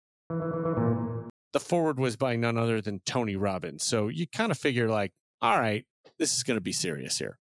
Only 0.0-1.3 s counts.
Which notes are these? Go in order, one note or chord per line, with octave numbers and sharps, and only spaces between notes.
E3
E3
E3
E3
A#2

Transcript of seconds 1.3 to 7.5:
the foreword was by none other than Tony Robbins. So you kind of figure like, all right, this is going to be serious here.